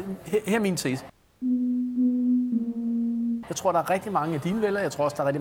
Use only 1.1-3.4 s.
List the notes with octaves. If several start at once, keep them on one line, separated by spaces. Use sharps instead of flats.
B3
B3
A#3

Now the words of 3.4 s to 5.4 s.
Jeg tror, der er rigtig mange af dine vælgere, jeg tror også, der er rigtig